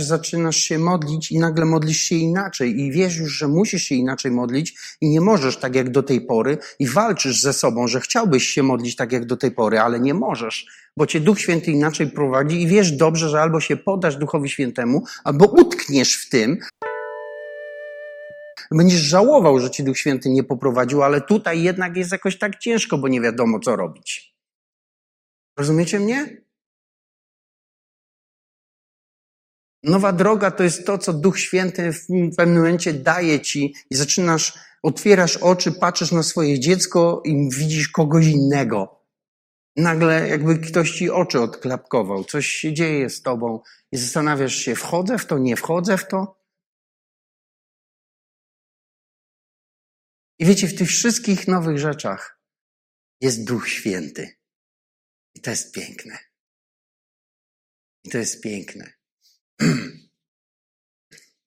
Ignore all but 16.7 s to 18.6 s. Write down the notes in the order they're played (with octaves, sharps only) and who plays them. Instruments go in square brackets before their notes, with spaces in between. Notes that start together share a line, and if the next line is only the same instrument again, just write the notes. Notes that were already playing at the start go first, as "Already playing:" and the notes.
[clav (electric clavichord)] A4 B4 [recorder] D5